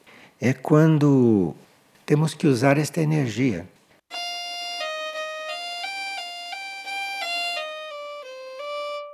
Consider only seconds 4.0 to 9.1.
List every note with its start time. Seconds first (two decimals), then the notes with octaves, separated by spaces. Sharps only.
4.11 F5
4.81 D#5
5.14 D#5
5.49 F5
5.83 G5
6.18 F5
6.52 G5
6.86 G5
7.22 F5
7.56 D#5
7.90 D5
8.24 C5
8.59 D5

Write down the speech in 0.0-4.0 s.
é quando temos que usar esta energia.